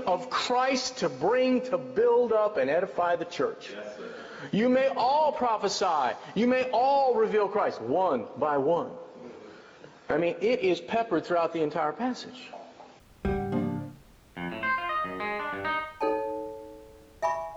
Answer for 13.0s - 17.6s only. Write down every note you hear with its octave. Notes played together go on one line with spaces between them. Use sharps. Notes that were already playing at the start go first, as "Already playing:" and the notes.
G#2 C#3 G3 F#5
F3 A#3 D4
F2
A2
C5
F4
D#5
F#2
G#3
D4
G2
D#4
D#4 A4 C#5 G5 A5
E5 G#5 B5 C#6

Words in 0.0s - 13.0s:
of Christ to bring to build up and edify the church. You may all prophesy. You may all reveal Christ one by one. I mean, it is peppered throughout the entire passage.